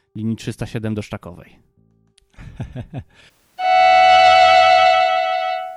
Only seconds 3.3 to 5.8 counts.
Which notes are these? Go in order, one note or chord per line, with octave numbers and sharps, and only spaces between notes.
E5 F#5